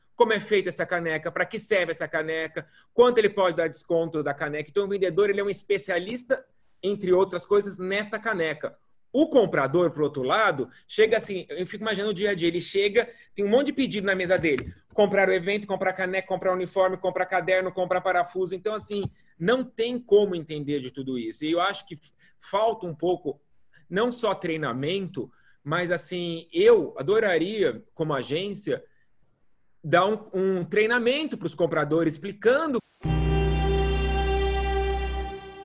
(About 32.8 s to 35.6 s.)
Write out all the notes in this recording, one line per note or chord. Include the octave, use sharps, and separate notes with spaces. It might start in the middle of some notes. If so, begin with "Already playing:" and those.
B1 D#3 G4